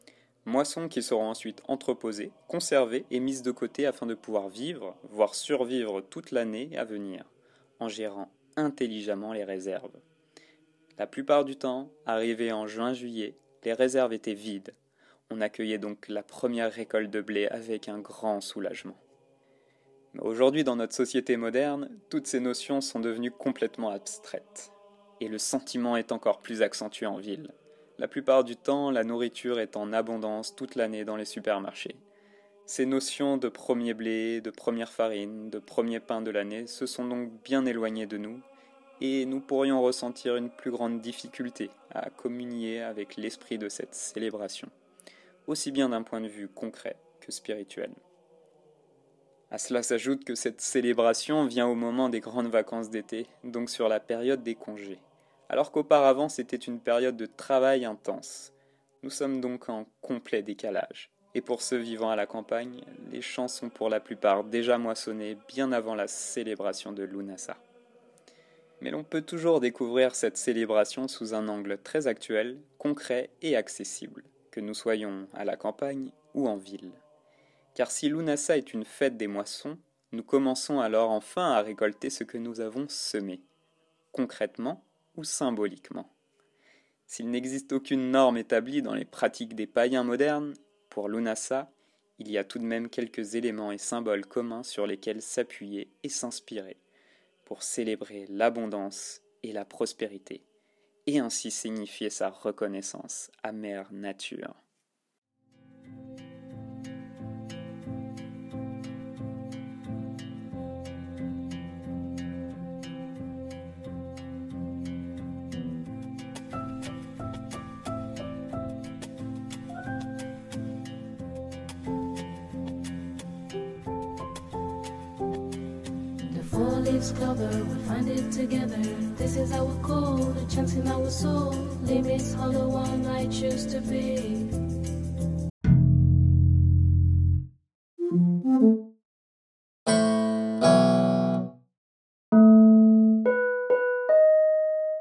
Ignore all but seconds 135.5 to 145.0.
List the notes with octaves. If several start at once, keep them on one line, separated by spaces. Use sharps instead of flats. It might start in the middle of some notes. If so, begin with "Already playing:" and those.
F1 E3
F4
F3
C4
A3
A2 C5 B5 C#6
B1 E3 C#5
A3
B4
B4
D#5